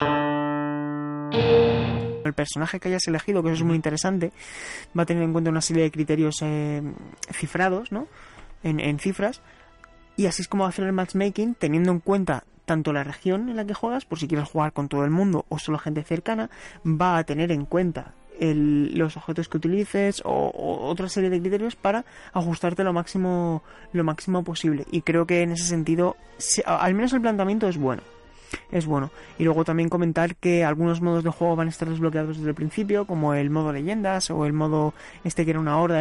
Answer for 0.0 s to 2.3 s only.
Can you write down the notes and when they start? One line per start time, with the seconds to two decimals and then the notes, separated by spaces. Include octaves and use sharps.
0.02 D3
1.34 E2 A#2 A#3 A#4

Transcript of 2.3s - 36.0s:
el personaje que hayas elegido, que eso es muy interesante, va a tener en cuenta una serie de criterios eh, cifrados, ¿no? En, en cifras, y así es como va a hacer el matchmaking, teniendo en cuenta tanto la región en la que juegas, por si quieres jugar con todo el mundo o solo gente cercana, va a tener en cuenta el- los objetos que utilices o, o otra serie de criterios para ajustarte lo máximo lo máximo posible y creo que en ese sentido al menos el planteamiento es bueno es bueno y luego también comentar que algunos modos de juego van a estar desbloqueados desde el principio como el modo leyendas o el modo este que era una horda